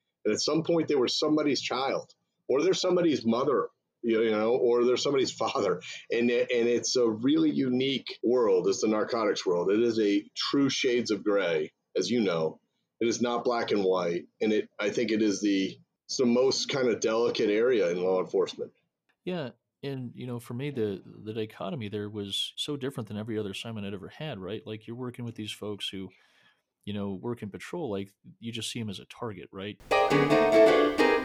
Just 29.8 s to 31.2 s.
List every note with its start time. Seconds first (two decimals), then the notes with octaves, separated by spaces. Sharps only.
29.91 G#4 A#4 C5 D5 D#5 G5
30.10 D3 F#3 B3 C#4 G#4 A#4
30.30 A3 A#3 D#4 C5 F#5
30.52 A3 A#3 E4 G#4 A4
30.66 D4 F4 F#4 G#4 B4 C5
30.98 C4 D#4 G4 G#4 A#4 B4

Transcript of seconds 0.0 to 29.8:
And at some point, they were somebody's child, or they're somebody's mother, you know, or they're somebody's father, and and it's a really unique world. It's the narcotics world. It is a true shades of gray, as you know. It is not black and white, and it. I think it is the it's the most kind of delicate area in law enforcement. Yeah, and you know, for me, the the dichotomy there was so different than every other assignment I'd ever had. Right, like you're working with these folks who, you know, work in patrol. Like you just see them as a target, right?